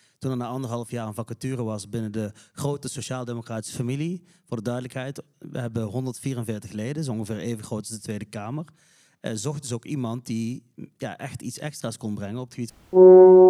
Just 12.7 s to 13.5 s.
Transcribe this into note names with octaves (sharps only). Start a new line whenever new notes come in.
F#3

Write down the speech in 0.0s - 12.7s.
toen er na anderhalf jaar een vacature was binnen de grote sociaal-democratische familie, voor de duidelijkheid, we hebben 144 leden, zo ongeveer even groot als de Tweede Kamer uh, zocht dus ook iemand die ja, echt iets extra's kon brengen op het gebied